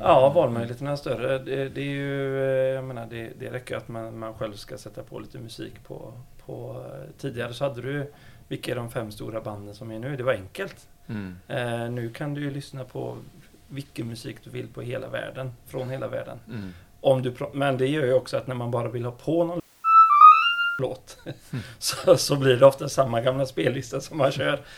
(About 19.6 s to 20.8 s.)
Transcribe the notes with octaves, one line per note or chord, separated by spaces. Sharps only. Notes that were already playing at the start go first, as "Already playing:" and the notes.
E6
D6
D#6
E6
F6
F6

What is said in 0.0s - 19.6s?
Ja, valmöjligheterna är större. Det, det är ju, eh, jag menar, det, det räcker att man, man själv ska sätta på lite musik på, på... Tidigare så hade du, vilka är de fem stora banden som är nu? Det var enkelt. Mm. Eh, nu kan du ju lyssna på vilken musik du vill på hela världen, från hela världen. Mm. Om du, men det gör ju också att när man bara vill ha på någon